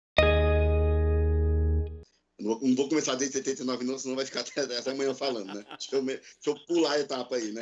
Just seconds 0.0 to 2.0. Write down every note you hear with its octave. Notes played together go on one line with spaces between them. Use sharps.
D#2 G#4 D#5